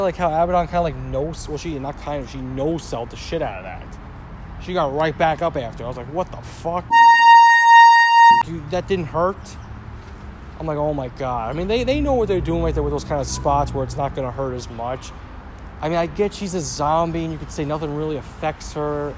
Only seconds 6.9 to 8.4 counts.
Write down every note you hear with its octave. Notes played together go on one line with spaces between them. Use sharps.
A#5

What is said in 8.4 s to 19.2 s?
You that didn't hurt? I'm like, oh my god. I mean, they, they know what they're doing right there with those kind of spots where it's not gonna hurt as much. I mean, I get she's a zombie, and you could say nothing really affects her.